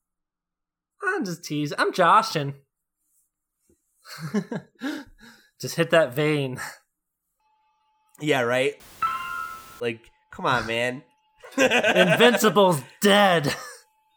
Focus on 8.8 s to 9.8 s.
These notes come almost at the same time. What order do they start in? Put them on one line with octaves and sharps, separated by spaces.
E6 C6 F6